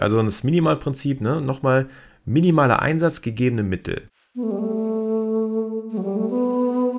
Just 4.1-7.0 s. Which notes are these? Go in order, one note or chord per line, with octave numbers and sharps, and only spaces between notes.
B3
A3
G3
A3
A3
F#3
G3
A3
B3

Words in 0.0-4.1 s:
Also das Minimalprinzip, ne? Nochmal minimaler Einsatz, gegebene Mittel.